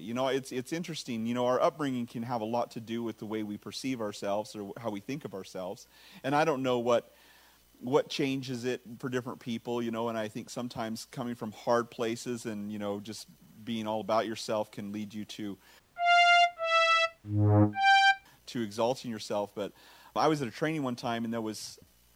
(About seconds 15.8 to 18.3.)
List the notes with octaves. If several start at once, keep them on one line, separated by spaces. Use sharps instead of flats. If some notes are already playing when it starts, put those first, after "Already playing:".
F5
E5
G#2
G5